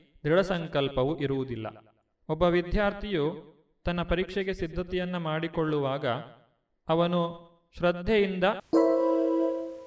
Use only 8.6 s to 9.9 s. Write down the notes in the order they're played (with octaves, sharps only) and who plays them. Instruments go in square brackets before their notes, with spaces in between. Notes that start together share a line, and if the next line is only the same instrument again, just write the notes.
[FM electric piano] E4 A#4 C5 C#5 E5 B5